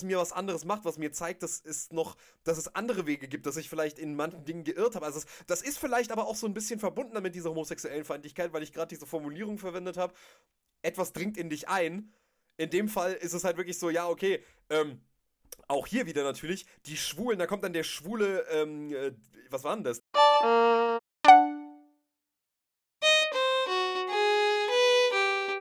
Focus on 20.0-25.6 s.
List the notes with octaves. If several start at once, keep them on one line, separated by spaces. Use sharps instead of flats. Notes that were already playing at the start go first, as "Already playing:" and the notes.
D5 A5
A#3
D4 F#5
D#5
C5
F#4
G#4
B4
G4